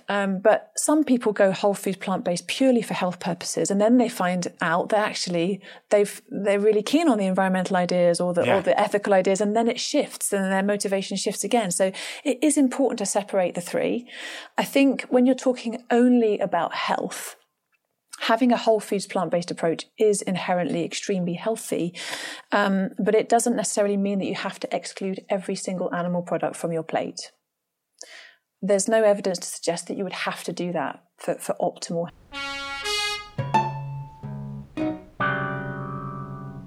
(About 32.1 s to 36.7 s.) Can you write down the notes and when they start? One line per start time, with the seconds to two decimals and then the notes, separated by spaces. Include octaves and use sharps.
32.34 C#4
32.84 G#4
33.38 C#3 C#5
33.54 A5
34.23 C#2
34.77 C2 F#3 D#4
35.20 C2 F#2 C#3 F#3 G4 D5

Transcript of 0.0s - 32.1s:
Um, but some people go whole food plant based purely for health purposes, and then they find out that actually they've they're really keen on the environmental ideas or the yeah. or the ethical ideas, and then it shifts, and their motivation shifts again. So it is important to separate the three. I think when you're talking only about health, having a whole foods plant based approach is inherently extremely healthy, um, but it doesn't necessarily mean that you have to exclude every single animal product from your plate. There's no evidence to suggest that you would have to do that for, for optimal